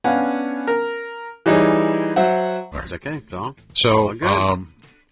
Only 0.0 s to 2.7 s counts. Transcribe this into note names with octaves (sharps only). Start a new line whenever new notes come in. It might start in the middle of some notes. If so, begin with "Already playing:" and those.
B3 C#4 D4 F5 F#5 G#5
A#4
E3 G3 D#4 E4 G#4 C#5
F#3 C5 E5 F#5